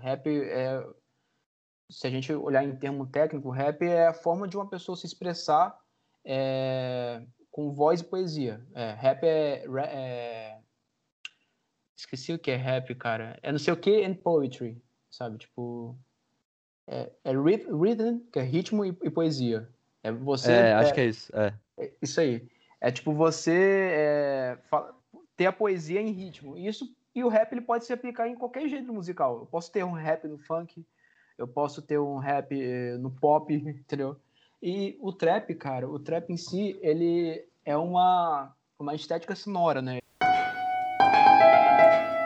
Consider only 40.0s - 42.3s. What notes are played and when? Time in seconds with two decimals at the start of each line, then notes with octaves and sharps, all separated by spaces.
40.21 F#5
41.00 G5
41.14 G#5
41.26 G5
41.40 E5
41.53 F5
41.66 F5
41.79 E5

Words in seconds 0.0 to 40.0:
Rap é, se a gente olhar em termo técnico, rap é a forma de uma pessoa se expressar é, com voz e poesia. É, rap é, é, Esqueci o que é rap, cara. É não sei o que and poetry, sabe? Tipo. É, é rhythm, que é ritmo e, e poesia. É você. É, acho é que é isso. É. é. Isso aí. É tipo você é, ter a poesia em ritmo. Isso e o rap ele pode se aplicar em qualquer gênero musical. Eu posso ter um rap no funk, eu posso ter um rap eh, no pop, entendeu? E o trap, cara, o trap em si, ele é uma, uma estética sonora, né?